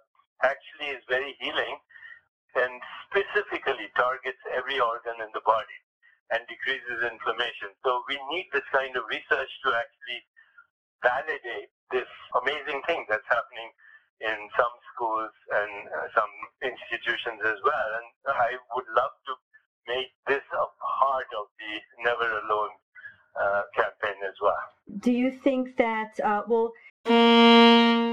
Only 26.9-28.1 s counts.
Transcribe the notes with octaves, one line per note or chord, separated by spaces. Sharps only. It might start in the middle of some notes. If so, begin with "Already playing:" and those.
A#3